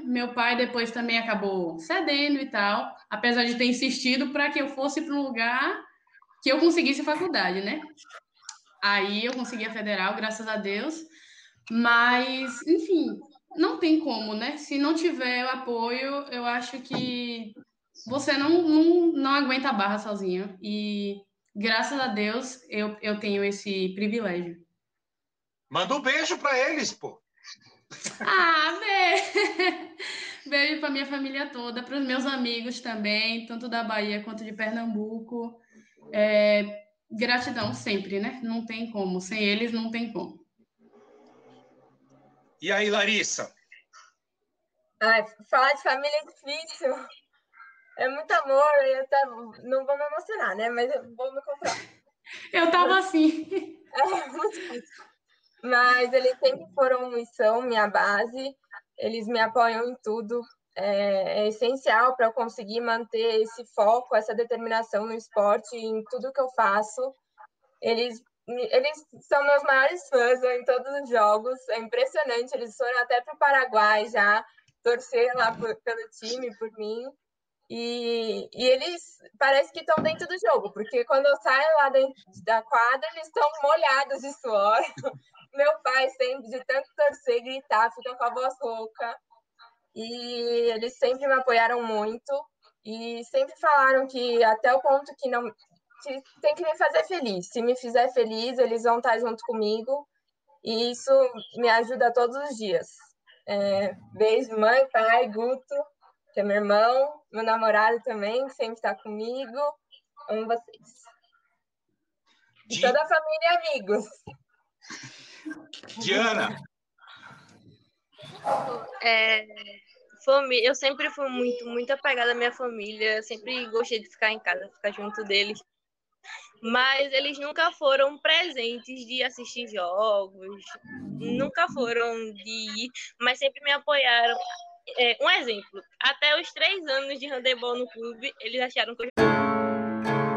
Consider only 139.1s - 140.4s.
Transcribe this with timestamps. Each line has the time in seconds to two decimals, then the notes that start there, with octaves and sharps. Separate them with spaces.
139.17 A2 C#3 G#3 A3 C#4 E4 A4
140.05 C#3 G#3 C#4 E4 A4